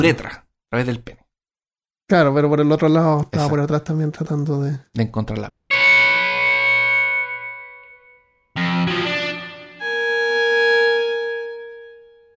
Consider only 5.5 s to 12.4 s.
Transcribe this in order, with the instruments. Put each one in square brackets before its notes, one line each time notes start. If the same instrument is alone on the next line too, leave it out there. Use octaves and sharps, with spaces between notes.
[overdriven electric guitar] B4 C#5
F2
F3 F#3
D4
[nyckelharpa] A#4 G#5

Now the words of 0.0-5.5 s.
uretra, a través del pene, Claro, pero por el otro lado estaba Exacto. por atrás también tratando de. de encontrar la